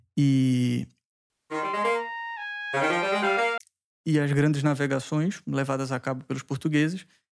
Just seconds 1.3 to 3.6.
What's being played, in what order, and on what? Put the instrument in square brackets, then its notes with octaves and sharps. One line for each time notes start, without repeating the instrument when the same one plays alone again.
[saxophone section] D#3 [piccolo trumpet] C6
[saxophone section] G3
G#3
A#3
[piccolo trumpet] A#5
G#5
[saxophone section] C#3
[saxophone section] D#3 [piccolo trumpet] G5
[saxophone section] F3
G3
G#3
[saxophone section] G3 [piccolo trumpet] F5
[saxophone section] A#3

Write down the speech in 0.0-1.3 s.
E,